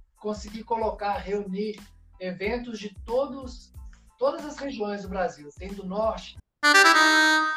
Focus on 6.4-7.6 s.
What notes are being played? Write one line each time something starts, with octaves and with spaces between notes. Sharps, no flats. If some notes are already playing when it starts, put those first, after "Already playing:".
D4
G4
E4
D#4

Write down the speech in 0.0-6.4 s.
consegui colocar, reunir eventos de todos, todas as regiões do Brasil. Tem do Norte,